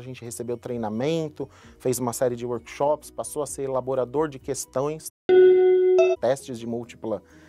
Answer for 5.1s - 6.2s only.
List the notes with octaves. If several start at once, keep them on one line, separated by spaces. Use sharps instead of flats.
F#4
E5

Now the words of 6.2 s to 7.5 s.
testes de múltipla